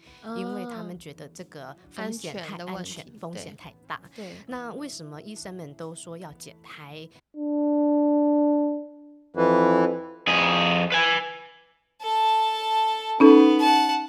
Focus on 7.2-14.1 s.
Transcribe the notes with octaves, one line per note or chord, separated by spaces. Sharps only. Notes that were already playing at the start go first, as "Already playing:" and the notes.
D4
F2 E3
F2 G#4
B4 G#5
A4 A5
B3 C#4 D#4 A4
F#5 A5